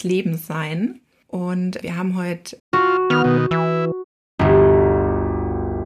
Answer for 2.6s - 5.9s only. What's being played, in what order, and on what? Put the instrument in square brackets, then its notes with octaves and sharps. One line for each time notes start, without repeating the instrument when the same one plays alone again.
[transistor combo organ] F4 [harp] F#4
[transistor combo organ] D#3 F6 [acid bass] B3
[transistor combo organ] B2 D#3
[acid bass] E3 [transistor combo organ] E4
[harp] G1 D2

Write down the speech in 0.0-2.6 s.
Lebens sein? Und wir haben heute